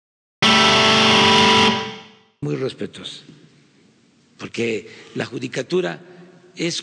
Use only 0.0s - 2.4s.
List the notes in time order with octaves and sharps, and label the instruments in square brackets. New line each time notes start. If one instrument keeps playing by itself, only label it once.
[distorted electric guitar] G3 A3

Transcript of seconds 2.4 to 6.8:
muy respetuosa, porque la judicatura es